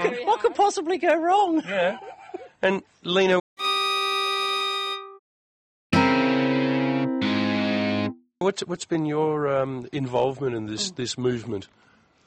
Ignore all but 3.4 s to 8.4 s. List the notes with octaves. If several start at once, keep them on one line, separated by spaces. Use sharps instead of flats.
G4 D#6
C#3 C4 E4 A#4
G#2 G#3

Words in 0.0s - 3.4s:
could, what could possibly go wrong? Yeah. And Lena,